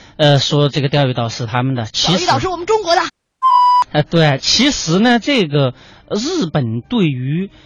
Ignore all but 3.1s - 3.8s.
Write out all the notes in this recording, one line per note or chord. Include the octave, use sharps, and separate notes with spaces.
C6
B5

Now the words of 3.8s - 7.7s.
呃，对，其实呢，这个日本对于